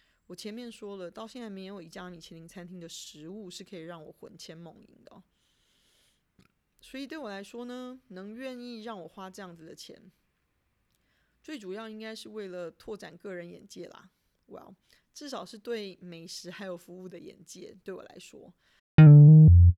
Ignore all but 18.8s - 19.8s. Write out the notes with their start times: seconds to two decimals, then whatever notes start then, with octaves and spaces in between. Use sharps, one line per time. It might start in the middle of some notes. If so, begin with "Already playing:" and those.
18.98 D#3
19.06 D3
19.28 D#3
19.48 F2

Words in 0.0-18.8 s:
我前面说了，到现在没有一家米其林餐厅的食物是可以让我魂牵梦萦的。所以对我来说呢，能愿意让我花这样子的钱，最主要应该是为了拓展个人眼界啦。Well，至少是对美食还有服务的眼界，对我来说。